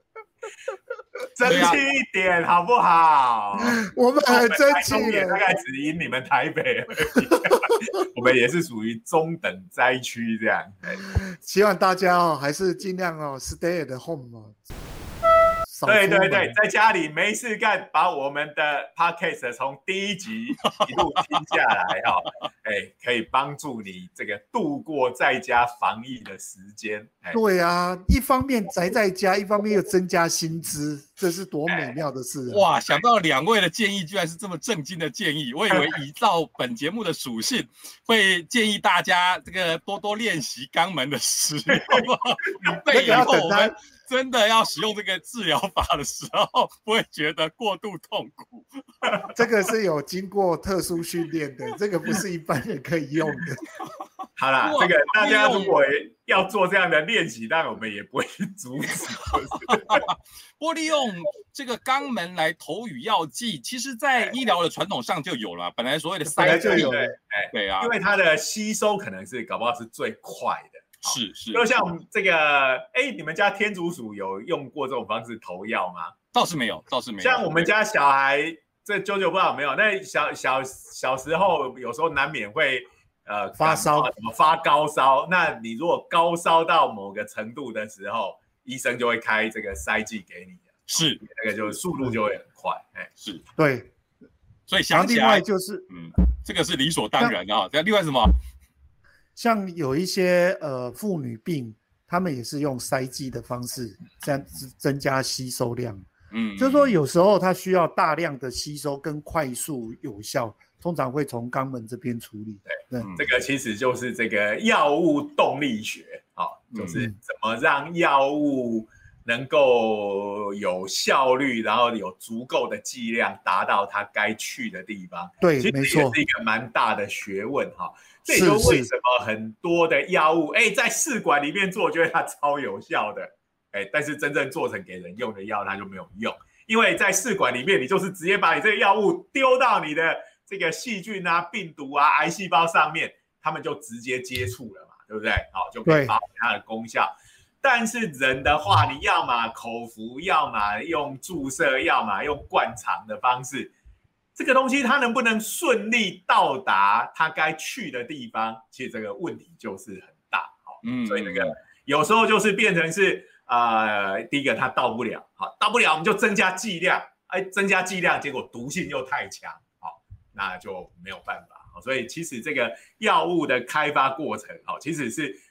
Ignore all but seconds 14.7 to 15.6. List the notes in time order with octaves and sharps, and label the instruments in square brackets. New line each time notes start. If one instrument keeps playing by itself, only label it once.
[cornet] E5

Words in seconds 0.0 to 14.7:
争气一点好不好？我们很争气的，大概只赢你们台北。我们也是属于中等灾区这样。希望大家哦，还是尽量哦，stay at home 哦。